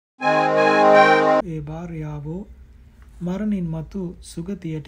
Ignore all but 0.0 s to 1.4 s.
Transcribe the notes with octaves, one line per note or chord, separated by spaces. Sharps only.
D#3 G#3 C4 G#5
G#5
G5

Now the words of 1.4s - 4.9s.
ඒ භාර්යාවෝ මරණින් මතු සුගතියට